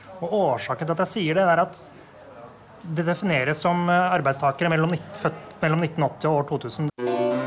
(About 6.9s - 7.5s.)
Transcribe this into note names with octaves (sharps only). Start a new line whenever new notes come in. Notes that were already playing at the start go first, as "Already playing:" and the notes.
B2
D4 F4
B2
C3 C4 E4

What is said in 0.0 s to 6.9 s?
Og Årsaken til at jeg sier det, er at det defineres som eh, arbeidstakere mellom, født mellom 1980 og år 2000.